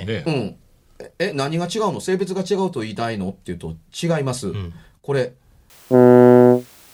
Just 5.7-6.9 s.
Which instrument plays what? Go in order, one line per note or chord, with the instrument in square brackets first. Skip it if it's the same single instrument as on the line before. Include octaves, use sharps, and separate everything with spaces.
[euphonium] B2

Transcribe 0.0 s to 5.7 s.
ですね。うん。え、何が違うの？性別が違うと言いたいの？っていうと違います。んこれ、